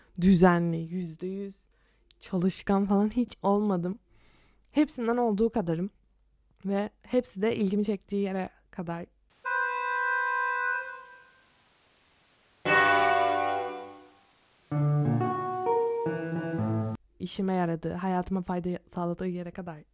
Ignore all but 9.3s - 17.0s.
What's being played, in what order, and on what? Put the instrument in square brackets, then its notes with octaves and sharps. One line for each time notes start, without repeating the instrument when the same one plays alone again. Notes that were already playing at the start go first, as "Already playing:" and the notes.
[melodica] B4 C5
[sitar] G2 F#4
[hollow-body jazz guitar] D3
A#2
F#4
A#4
E3
E3
A2